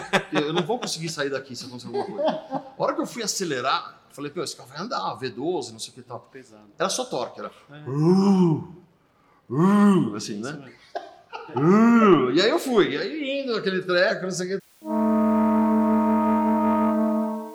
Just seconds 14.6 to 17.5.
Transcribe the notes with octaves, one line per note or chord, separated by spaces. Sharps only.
A3 D#4